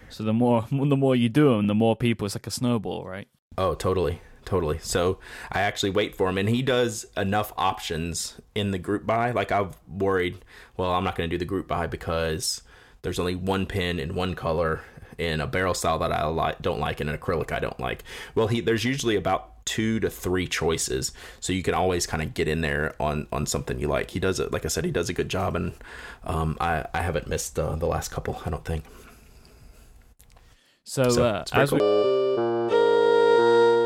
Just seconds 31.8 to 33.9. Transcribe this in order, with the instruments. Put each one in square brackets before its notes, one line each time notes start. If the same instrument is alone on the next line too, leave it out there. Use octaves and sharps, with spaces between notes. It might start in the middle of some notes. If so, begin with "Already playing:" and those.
Already playing: [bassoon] G#2 [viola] D5
[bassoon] C3
A#2
[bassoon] G#2 [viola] A#4
[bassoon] A#2